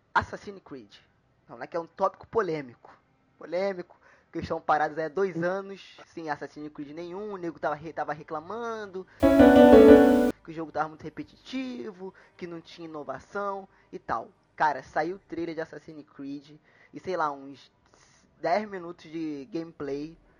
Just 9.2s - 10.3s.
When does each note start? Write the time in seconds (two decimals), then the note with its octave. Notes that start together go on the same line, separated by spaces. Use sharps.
9.23 C#4 E4
9.39 B3 D4
9.56 B3 D4
9.72 A3 C#4
9.88 B3 D4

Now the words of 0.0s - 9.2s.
Assassin's Creed. Não, né, que é um tópico polêmico. Polêmico, que estão parados há dois anos sem Assassin's Creed nenhum, o nego tava, tava reclamando